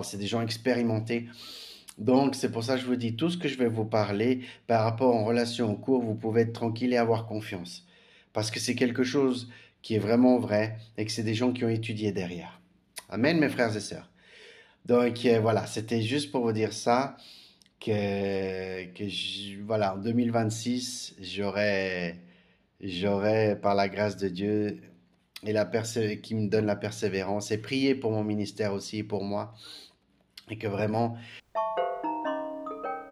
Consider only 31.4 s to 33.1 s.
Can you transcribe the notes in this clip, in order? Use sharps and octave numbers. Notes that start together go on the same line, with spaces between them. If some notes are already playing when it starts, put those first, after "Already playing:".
E5 A5 C#6
F#4 G4 A4 B4 C5 F5
D#4 A#5
C#4 D#5 B5 C6 D6
A4 D#6
A#4 C#5 G5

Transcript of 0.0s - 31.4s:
C'est des gens expérimentés. Donc c'est pour ça que je vous dis tout ce que je vais vous parler par rapport en relation au cours, vous pouvez être tranquille et avoir confiance parce que c'est quelque chose qui est vraiment vrai et que c'est des gens qui ont étudié derrière. Amen mes frères et sœurs. Donc euh, voilà, c'était juste pour vous dire ça que, que voilà, en 2026, j'aurai, j'aurai par la grâce de Dieu et la qui me donne la persévérance et prier pour mon ministère aussi, pour moi. Et que vraiment,